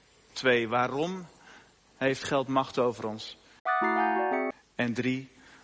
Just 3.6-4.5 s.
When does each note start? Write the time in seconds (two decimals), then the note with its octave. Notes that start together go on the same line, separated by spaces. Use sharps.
3.65 E5 F#5 D6 D#6 F#6 A6
3.81 A3 E4 F#4 A#5 A6 C7
3.96 F5 F#5 G#5 A#5 G6
4.16 F#4 D5
4.31 C4 G#4 E5 C#7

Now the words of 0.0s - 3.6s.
Twee, waarom heeft geld macht over ons?